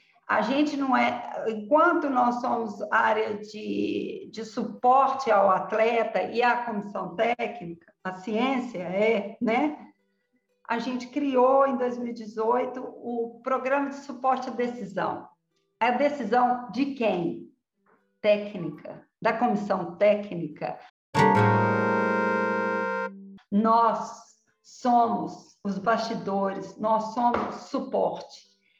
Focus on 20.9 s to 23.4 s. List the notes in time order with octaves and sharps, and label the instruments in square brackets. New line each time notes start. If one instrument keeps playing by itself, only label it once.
[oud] C3 [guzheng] G3 A#3 D4 [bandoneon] C#5
[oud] A2 G#3 F#4 [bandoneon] A#4 C5